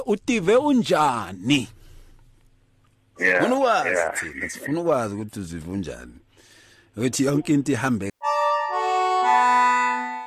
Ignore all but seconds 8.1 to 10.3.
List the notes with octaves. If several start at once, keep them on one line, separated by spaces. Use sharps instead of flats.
D5 A5 A#5
F#4 A4
B3 A5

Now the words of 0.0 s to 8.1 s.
utive unjani Yeah. funa ukwazi yeah. thina sifuna ukwazi ukuthi uzive unjani. Ukuthi yonke into ihambe